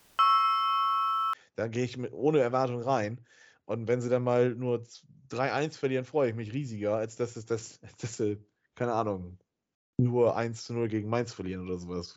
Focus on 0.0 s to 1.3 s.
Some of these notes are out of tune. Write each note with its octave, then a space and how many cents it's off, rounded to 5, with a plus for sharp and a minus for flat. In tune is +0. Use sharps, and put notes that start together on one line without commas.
C#6 -10 E6 +0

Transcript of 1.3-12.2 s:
Da gehe ich mit, ohne Erwartung rein. Und wenn sie dann mal nur 3-1 verlieren, freue ich mich riesiger, als dass es das, dass sie, keine Ahnung, nur 1 zu 0 gegen Mainz verlieren oder sowas.